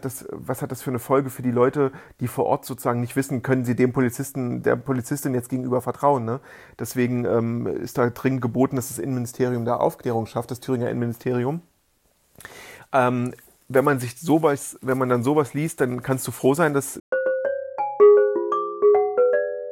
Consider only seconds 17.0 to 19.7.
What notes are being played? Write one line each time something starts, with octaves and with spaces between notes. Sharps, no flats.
C5
C5
C#5
G#5
G#4
C5
F4
D6
G#4
F#5
B4
D5